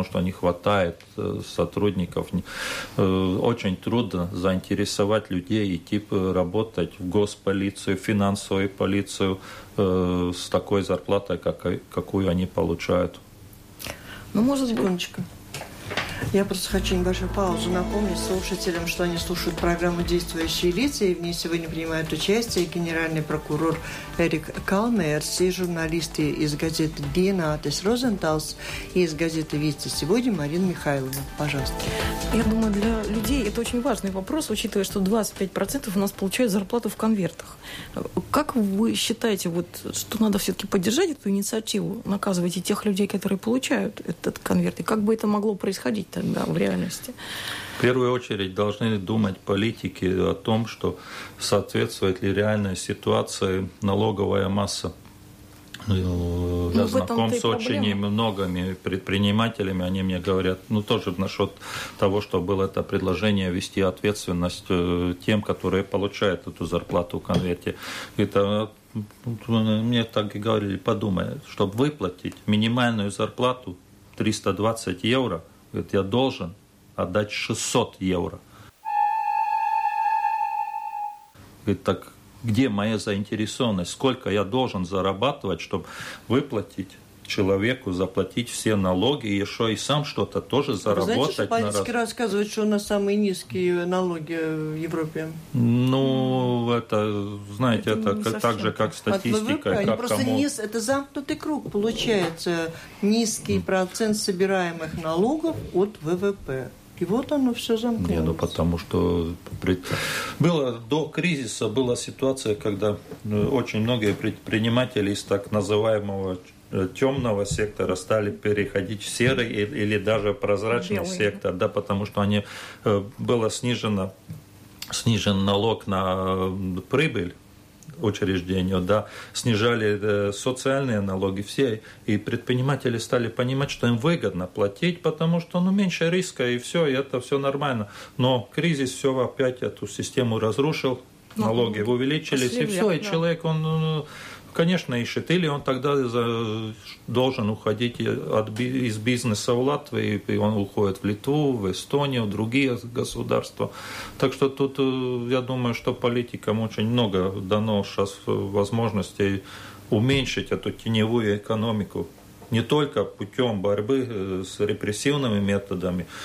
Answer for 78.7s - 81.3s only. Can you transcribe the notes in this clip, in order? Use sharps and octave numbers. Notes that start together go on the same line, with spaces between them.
G#5 A5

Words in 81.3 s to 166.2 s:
Говорит, так где моя заинтересованность, сколько я должен зарабатывать, чтобы выплатить человеку заплатить все налоги, и еще и сам что-то тоже заработать. Знаете, политики раз... рассказывают, что у нас самые низкие налоги в Европе. Ну, это, знаете, это, это так же, как статистика. От как просто кому... низ, это замкнутый круг получается. Низкий процент собираемых налогов от ВВП. И вот оно все замкнулось. Не, ну потому что было до кризиса была ситуация, когда ну, очень многие предприниматели из так называемого Э, темного сектора стали переходить в серый или даже прозрачный Белый. сектор, да, потому что они э, было снижено снижен налог на прибыль учреждению, да, снижали э, социальные налоги все, и предприниматели стали понимать, что им выгодно платить, потому что, ну, меньше риска, и все, и это все нормально. Но кризис все опять эту систему разрушил, ну, налоги увеличились, и все, и человек, он ну, Конечно, ищет. Или он тогда должен уходить от, из бизнеса в Латвию, и он уходит в Литву, в Эстонию, в другие государства. Так что тут, э, я думаю, что политикам очень много дано сейчас возможностей уменьшить эту теневую экономику не только путем борьбы э, с репрессивными методами,